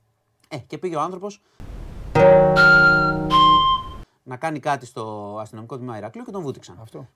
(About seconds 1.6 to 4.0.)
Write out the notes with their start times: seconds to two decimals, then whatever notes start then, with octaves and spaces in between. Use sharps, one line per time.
2.15 D#3 F#3
2.57 F6
3.31 C6